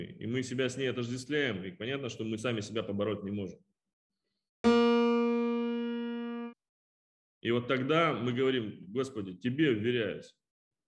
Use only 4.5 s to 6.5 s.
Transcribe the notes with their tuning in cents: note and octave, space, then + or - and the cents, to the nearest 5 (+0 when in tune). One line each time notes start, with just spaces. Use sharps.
A#3 +20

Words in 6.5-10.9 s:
И вот тогда мы говорим, Господи, Тебе вверяюсь.